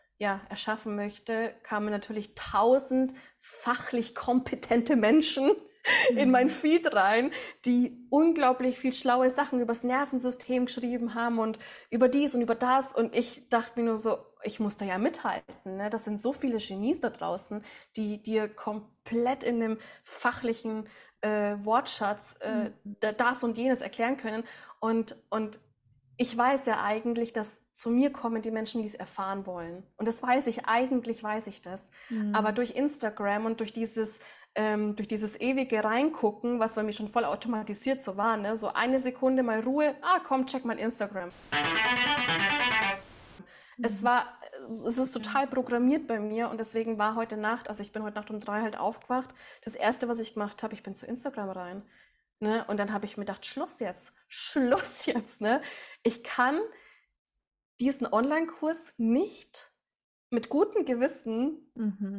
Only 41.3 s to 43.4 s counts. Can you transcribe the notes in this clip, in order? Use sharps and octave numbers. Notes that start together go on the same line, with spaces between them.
D3
E3
A3
B3
B3
D4
B3
E3
G3
D4
B3
A3
G3